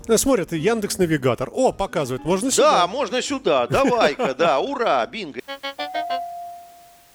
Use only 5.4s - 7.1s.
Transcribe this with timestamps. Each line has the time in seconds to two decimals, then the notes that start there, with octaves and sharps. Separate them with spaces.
5.48 C#4
5.63 C#4
5.79 D4 F#5
5.95 D#4 F5
6.10 C4 F5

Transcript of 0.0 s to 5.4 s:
Ну, смотрят, Яндекс Навигатор. О, показывает, можно сюда. Да, можно сюда, давай-ка, да, ура, бинго.